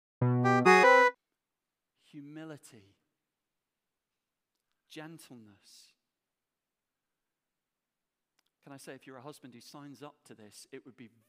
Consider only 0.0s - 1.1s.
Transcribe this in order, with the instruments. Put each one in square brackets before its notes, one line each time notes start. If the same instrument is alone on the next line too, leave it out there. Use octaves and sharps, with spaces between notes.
[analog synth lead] B2
[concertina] G4
[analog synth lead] F#3 [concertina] F#4 G#4 D#6
[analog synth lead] C4 [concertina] B4